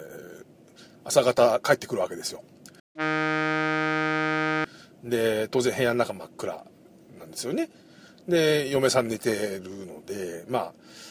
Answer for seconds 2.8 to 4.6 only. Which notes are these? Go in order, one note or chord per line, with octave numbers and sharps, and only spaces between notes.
D#3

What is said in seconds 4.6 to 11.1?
で、当然部屋の中真っ暗なんですよね。で、嫁さん寝てるので、まあ、